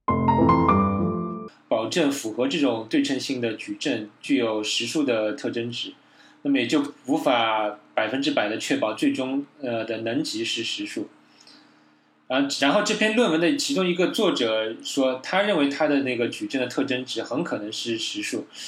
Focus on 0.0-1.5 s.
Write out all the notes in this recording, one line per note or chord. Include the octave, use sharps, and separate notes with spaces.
F1 C6
A#5
F2 E3
C6
G2 D6
F3 A3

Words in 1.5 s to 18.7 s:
保证符合这种对称性的矩阵具有实数的特征值，那么也就无法百分之百的确保最终呃的能级是实数。啊，然后这篇论文的其中一个作者说，他认为他的那个矩阵的特征值很可能是实数，